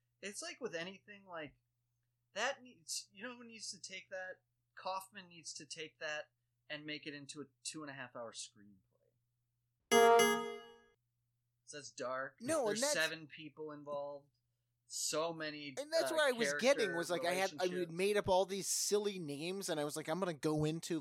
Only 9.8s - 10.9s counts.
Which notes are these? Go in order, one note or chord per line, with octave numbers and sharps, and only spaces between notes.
A#3 G#4
G#4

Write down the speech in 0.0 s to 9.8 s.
it's like with anything, like that needs. You know who needs to take that? Kaufman needs to take that and make it into a two and a half hour screenplay.